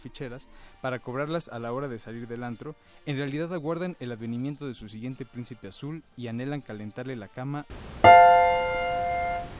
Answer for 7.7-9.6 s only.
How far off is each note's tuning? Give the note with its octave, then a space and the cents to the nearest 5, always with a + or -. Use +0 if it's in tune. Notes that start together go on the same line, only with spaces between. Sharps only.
C5 -30 F5 +0 A5 +0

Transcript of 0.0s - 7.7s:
ficheras, para cobrarlas a la hora de salir del antro, en realidad aguardan el advenimiento de su siguiente príncipe azul y anhelan calentarle la cama